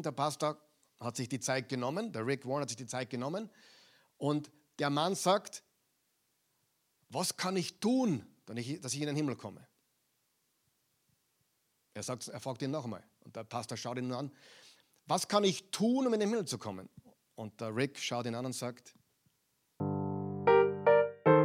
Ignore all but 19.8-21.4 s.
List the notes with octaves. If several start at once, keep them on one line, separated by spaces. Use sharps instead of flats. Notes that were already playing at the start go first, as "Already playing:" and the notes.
Already playing: G2 D3
G4 A#4
A#4 D5
D#3 A4 C5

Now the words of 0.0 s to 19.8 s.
Der Pastor hat sich die Zeit genommen, der Rick Warren hat sich die Zeit genommen. Und der Mann sagt, was kann ich tun, dass ich in den Himmel komme? Er, sagt, er fragt ihn nochmal. Und der Pastor schaut ihn an, was kann ich tun, um in den Himmel zu kommen? Und der Rick schaut ihn an und sagt,